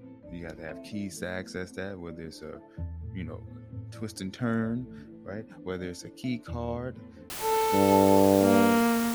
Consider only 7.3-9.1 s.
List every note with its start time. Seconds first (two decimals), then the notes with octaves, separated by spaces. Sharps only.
7.42 A4
7.74 G2
8.41 A#3